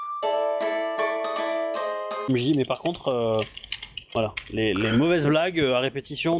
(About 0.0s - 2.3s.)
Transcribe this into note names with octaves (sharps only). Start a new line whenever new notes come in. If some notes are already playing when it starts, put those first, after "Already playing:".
Already playing: D6
E4 A4 D5
E4 A4 D5
E4 A4 D5 C#6
D#6
E4 A4 D5 D6
G#4 C5 D#5
G#4 C5 D#6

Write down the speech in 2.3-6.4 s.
MJ, mais par contre, euh, voilà, les, les mauvaises blagues euh, à répétition,